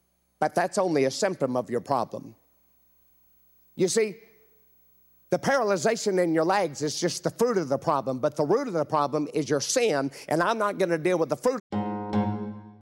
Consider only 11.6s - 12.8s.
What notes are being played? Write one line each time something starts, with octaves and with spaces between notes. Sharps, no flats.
G#2
G#2